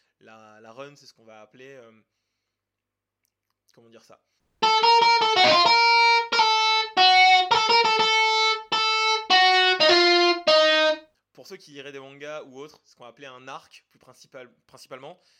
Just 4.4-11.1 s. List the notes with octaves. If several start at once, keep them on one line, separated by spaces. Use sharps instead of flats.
A4
A#4
A#4
A4
F#4
D#4
F4
A#4
A#4
A4
F#4
A#4
A4
A#4
A4
A4
A4
F#4
D#4
F4
D#4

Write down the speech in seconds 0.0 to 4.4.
la, la run c'est ce qu'on va appeler comment dire ça